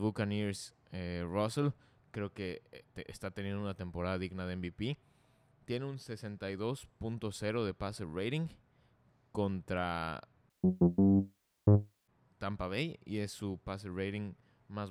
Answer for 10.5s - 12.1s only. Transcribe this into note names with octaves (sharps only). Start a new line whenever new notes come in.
F#2
F2
G2
G#2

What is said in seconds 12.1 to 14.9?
Tampa Bay y es su pase rating más